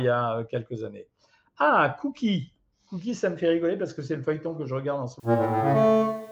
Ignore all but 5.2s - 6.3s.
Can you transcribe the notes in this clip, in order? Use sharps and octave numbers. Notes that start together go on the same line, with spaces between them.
A#2
A2
A2
C#3
A3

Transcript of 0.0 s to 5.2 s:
y a quelques années. Ah, Cookie. Cookie, ça me fait rigoler parce que c'est le feuilleton que je regarde en ce